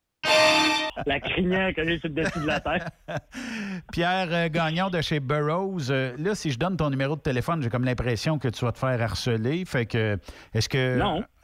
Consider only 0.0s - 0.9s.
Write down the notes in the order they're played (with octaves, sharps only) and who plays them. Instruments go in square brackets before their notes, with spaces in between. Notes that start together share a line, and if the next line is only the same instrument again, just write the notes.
[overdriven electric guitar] D#4 F4 [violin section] D#5 A5 D6